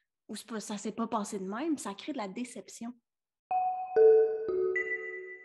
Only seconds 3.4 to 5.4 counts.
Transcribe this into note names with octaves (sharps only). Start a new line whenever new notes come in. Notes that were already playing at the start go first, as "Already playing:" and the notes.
F#5
A4
F#4
B6